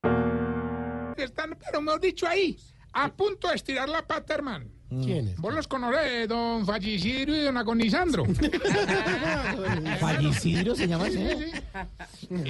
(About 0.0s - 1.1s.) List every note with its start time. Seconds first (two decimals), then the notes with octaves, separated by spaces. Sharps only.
0.04 E2 B2 A#3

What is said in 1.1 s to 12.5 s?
que están, pero mejor dicho, ahí, a punto de estirar la pata, hermano. ¿Quién es? Vos los conocés, don Fallicidio y don Agonisandro. Fallicidio se llama así. Y